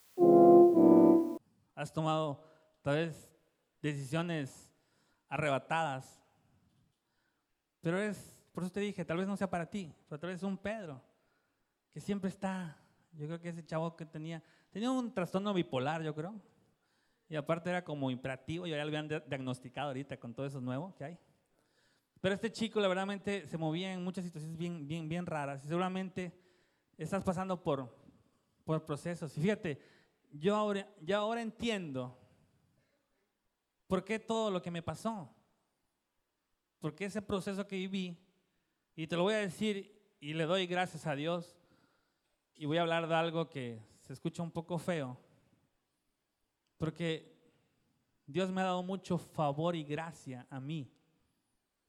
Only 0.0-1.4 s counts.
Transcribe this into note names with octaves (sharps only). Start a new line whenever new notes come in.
C#3 E3 G#3 C4 F4
A#2 F#3 B3 D4 E4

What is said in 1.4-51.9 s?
has tomado tal vez decisiones arrebatadas. Pero es, por eso te dije, tal vez no sea para ti, pero tal vez es un Pedro que siempre está, yo creo que ese chavo que tenía, tenía un trastorno bipolar, yo creo. Y aparte era como imperativo, ya lo habían di- diagnosticado ahorita con todo eso nuevo que hay. Pero este chico, la verdad, se movía en muchas situaciones bien, bien, bien raras. Y seguramente estás pasando por, por procesos. Y fíjate, yo ahora, yo ahora entiendo por qué todo lo que me pasó. Porque ese proceso que viví, y te lo voy a decir, y le doy gracias a Dios, y voy a hablar de algo que se escucha un poco feo, porque Dios me ha dado mucho favor y gracia a mí.